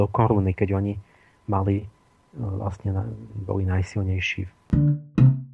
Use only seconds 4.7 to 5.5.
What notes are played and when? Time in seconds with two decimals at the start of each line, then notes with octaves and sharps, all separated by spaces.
4.73 D3
5.18 C3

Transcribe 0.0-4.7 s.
do koruny, keď oni mali e, vlastne boli najsilnejší